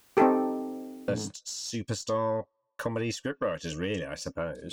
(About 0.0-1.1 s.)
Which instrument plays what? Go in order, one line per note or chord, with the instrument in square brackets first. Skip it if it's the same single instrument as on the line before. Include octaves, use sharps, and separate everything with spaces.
[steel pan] C4 D#4 G4 A4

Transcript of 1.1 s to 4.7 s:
first superstar comedy scriptwriters, really, I suppose.